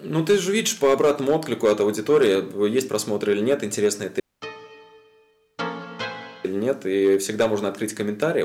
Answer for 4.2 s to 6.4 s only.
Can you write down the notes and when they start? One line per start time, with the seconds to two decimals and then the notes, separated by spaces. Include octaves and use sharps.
4.42 A4 D#5
5.59 F3 A#3 C#4 A4
5.99 B4 C5 E5 F#5 G#5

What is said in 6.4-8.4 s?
или нет, и всегда можно открыть комментарий.